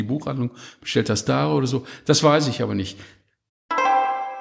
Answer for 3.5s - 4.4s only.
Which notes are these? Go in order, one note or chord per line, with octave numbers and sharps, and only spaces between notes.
E4
C5
G4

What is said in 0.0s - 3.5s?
Buchhandlung bestellt das da oder so. Das weiß ich aber nicht.